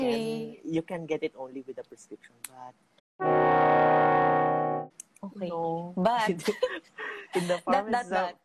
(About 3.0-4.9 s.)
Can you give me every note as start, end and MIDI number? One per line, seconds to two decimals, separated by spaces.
3.23 4.81 47
3.23 4.81 51
3.23 4.81 60
3.23 4.81 61
3.23 4.81 66